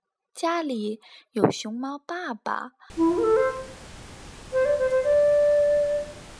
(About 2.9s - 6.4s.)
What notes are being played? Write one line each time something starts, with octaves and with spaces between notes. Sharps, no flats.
E4
F4
A#4
A4
C5
C5
D5
C5
C5
D5